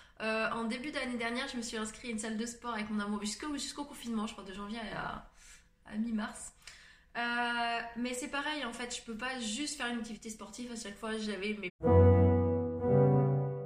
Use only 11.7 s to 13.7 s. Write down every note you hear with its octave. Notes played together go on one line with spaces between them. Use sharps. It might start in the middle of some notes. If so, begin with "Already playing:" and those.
F#2 E3 B3
C#3 G3 B3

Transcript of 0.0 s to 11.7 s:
en début d'année dernière, je me suis inscrite à une salle de sport avec mon amour jusqu'au jusqu'au confinement, je crois, de janvier à, à mi-mars. Euh, mais c'est pareil, en fait, je peux pas juste faire une activité sportive. À chaque fois, j'avais mes